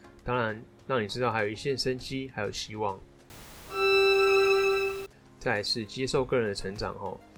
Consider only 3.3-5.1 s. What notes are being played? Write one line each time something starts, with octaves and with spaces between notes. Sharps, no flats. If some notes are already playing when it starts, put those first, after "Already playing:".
G4 E6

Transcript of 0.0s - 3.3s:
当然，让你知道还有一线生机，还有希望。